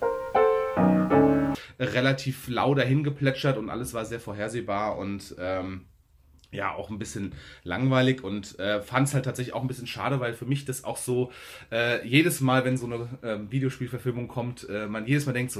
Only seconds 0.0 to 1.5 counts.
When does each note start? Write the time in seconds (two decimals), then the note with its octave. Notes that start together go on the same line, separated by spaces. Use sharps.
0.02 A#4 C5
0.35 A4 C5 F#5 G5
0.77 B1 F#2 D#3
1.10 D2 G#2 C#4 D4 A4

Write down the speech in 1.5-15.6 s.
relativ lau dahin geplätschert und alles war sehr vorhersehbar und ähm, ja auch ein bisschen langweilig und äh, fand es halt tatsächlich auch ein bisschen schade, weil für mich das auch so äh, jedes Mal, wenn so eine äh, Videospielverfilmung kommt, äh, man jedes Mal denkt so,